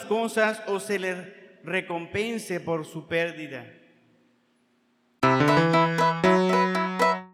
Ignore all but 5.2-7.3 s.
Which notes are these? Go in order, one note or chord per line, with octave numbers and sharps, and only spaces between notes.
C3 E4
D3
B4 E5
E3
E4
B4 E5
F#3 E4
B4 E5
E4
B4 E5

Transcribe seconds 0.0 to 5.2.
cosas o se les recompense por su pérdida.